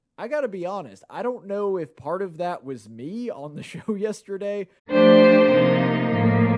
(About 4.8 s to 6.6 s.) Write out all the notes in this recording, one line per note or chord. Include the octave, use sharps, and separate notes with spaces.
F3 A3 D4 G4 C5
C3 F3 A#3 D#4
A2 F3 A#3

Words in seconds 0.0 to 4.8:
I got to be honest, I don't know if part of that was me on the show yesterday.